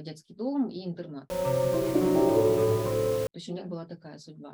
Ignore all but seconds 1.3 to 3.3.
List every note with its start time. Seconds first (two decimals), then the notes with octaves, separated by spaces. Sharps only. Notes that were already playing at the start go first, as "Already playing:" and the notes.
Already playing: F#3 C4
1.44 C3
1.73 C4 E4 G4
1.94 D4 F#4
2.01 F#3
2.15 E4 G4
2.28 A2
2.35 F#4 A4
2.57 A2
2.85 C4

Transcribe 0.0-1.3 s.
э, детский дом и интернат.